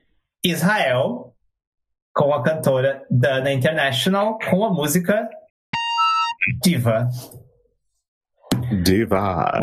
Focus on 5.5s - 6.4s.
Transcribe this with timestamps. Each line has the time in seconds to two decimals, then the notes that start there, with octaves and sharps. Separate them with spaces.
5.74 A#5
5.98 E6